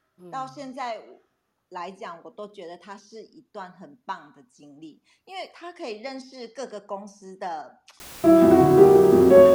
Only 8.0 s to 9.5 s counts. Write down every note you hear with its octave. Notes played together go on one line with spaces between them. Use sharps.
F#3 E4
F2
F#4
D3
A#3 G4
F#3
F2
A3 C#5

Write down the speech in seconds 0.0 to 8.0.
嗯、到现在来讲，我都觉得它是一段很棒的经历，因为它可以认识各个公司的。